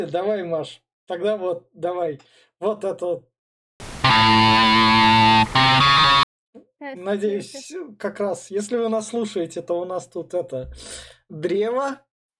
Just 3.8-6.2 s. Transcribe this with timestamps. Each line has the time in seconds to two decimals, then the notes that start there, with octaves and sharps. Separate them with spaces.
4.04 C3
4.10 A2
5.55 C3
5.80 C#3
5.97 D#3
6.04 C#3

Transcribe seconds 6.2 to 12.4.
Надеюсь, как раз, если вы нас слушаете, то у нас тут это древо.